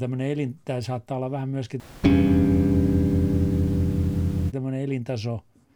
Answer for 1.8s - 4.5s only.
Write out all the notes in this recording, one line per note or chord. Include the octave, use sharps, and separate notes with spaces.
F1 E2 G2 C#4